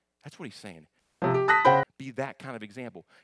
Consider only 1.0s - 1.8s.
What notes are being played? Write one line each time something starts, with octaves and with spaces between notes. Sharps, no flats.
C3 F3
G4
A5 D#6 F#6 A#6 B6
C#3 C5 F#5 G5 B5